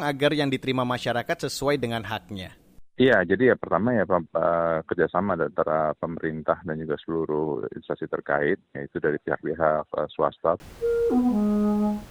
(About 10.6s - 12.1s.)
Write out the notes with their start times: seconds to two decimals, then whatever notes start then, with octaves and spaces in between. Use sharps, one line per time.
10.81 A#4
11.11 B3
11.22 B3
11.31 G#3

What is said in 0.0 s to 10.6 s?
agar yang diterima masyarakat sesuai dengan haknya? Iya, jadi ya pertama ya kerjasama antara pemerintah dan juga seluruh instansi terkait, yaitu dari pihak-pihak uh, swasta,